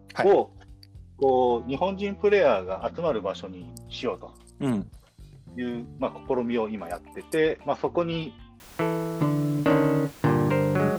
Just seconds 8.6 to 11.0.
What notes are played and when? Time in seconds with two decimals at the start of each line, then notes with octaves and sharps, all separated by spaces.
8.79 E3 A4
9.22 D3
9.66 D3 D#3 C#4 D4
10.24 G2 A#2 D3
10.50 A#4 C5
10.75 F#3 G#3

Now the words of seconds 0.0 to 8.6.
はいこう、日本人プレイヤーが集まる場所にしようと。うんいう、まあ、試みを今やってて、まあ、そこに